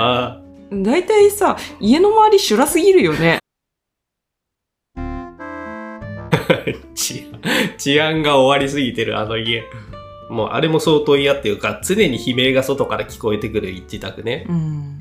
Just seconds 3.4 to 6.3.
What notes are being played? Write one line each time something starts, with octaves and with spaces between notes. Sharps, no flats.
D1 C4 F4
E2
D4 E4 C5
A3
G#2 E3 D5
C#2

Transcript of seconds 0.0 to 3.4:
あだいたいさ家の周り修羅すぎるよね。